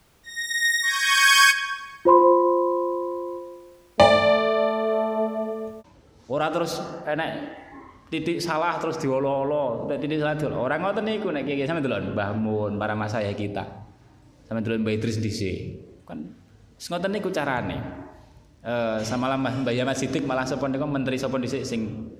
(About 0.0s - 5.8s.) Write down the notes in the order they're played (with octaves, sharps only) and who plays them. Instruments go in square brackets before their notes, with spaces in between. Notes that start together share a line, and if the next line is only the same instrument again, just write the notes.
[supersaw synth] A#6
C#6 G6 G#6 D#7
[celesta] F4 C5 B5 C6
[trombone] A3 [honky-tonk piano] D5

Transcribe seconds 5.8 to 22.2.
ora terus enek titik salah terus diolo-olo, titik salah. Orang ngoten niku nek kiai sampe delok Mbah Mun, para masaya kita. Sampe delok Mbah Idris dhisik. Kan ngoten niku carane. Eh sama lah Mbah Yamat Sidik malah sapa niku menteri sapa dhisik sing